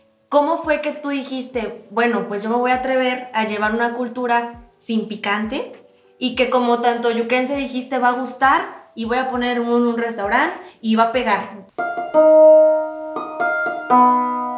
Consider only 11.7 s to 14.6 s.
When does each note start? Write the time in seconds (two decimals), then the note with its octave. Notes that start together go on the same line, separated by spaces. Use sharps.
11.78 F5
11.97 F5
12.14 D#4
13.16 D#6
13.40 F5
13.66 F5
13.90 B3